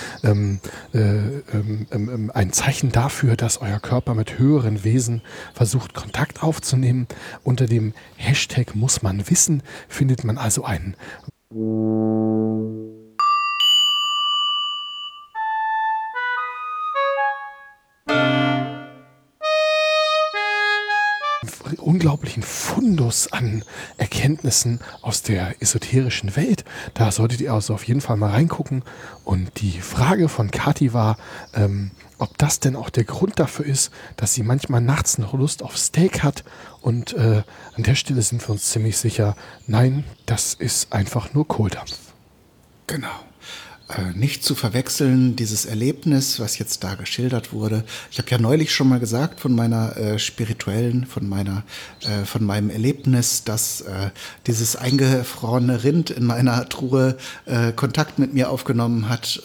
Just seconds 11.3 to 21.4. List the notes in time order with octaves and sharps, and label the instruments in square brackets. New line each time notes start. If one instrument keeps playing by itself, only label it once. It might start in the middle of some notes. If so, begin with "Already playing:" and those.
[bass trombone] A2
[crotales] D6
F#7
[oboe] A5
B4
D#6
C#5
G#5
[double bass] C3 [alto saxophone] D4 [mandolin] A4 D#5 F5
[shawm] D#5
G#4
G#5
D5